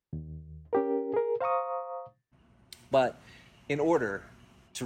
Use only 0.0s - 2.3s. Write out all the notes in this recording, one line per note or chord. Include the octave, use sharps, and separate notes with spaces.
D#2
C#4 G4 A#4
G#4 A#4
C5 F5 A#5 C#6 D#6